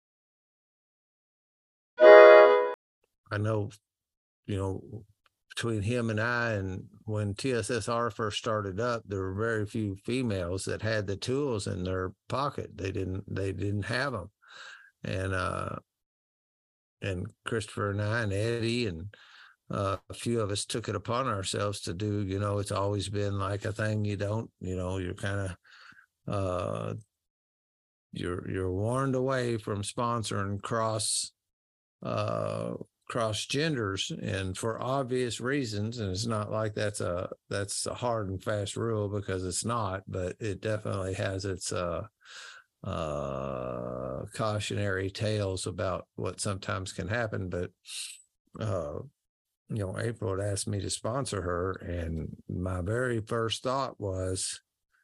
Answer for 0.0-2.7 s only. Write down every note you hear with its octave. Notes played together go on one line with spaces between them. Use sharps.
C#4 F4 G#4 B4 D#5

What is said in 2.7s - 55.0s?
I know, you know, between him and I, and when TSSR first started up, there were very few females that had the tools in their pocket. They didn't. They didn't have them, and uh, and Christopher and I and Eddie and uh, a few of us took it upon ourselves to do. You know, it's always been like a thing you don't. You know, you're kind of uh, you're you're warned away from sponsoring cross uh, cross genders. And for obvious reasons and it's not like that's a that's a hard and fast rule because it's not but it definitely has its uh uh cautionary tales about what sometimes can happen. But uh you know april had asked me to sponsor her and my very first thought was